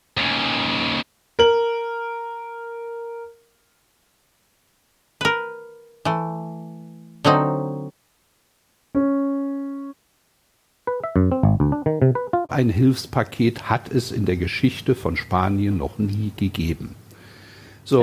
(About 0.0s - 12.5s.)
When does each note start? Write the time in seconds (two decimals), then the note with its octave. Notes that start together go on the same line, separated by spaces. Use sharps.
0.17 D#2 C#3
1.39 A#4 F#7
5.21 A#4 B4
6.05 E3 A3
7.24 D3 F#3 C4 D#4
8.95 C#4
10.87 B4
11.04 E5
11.16 F#2
11.32 C4
11.43 G#1
11.60 D2
11.72 D4
11.86 D#3
12.02 C3
12.15 B4
12.33 F4